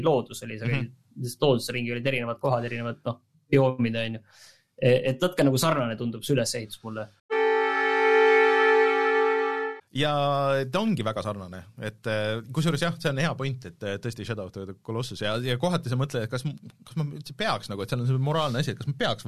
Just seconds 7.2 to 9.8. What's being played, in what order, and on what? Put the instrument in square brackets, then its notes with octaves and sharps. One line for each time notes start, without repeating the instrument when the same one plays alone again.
[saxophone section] C#4 G4 A4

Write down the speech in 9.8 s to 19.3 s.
ja ta ongi väga sarnane, et eh, kusjuures jah, see on hea point, et eh, tõesti Shadow of the Colossus ja, ja kohati sa mõtled, et kas, kas ma üldse peaks nagu, et seal on see moraalne asi, et kas ma peaks